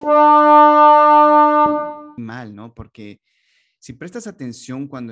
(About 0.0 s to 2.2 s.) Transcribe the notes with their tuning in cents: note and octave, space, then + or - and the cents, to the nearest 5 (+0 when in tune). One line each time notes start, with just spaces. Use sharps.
D4 +30